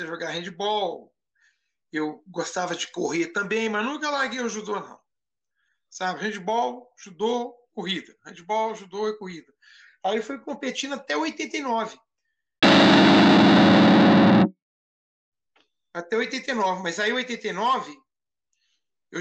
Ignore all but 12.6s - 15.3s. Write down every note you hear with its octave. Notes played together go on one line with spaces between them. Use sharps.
F#3 G3 A3 C#4 D#4 E4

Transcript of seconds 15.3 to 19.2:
Até 89, mas aí 89 eu